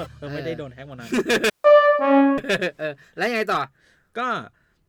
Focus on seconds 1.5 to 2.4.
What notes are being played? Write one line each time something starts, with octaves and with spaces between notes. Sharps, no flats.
D5
C#4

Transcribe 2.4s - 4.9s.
เออแล้วยังไงต่อก็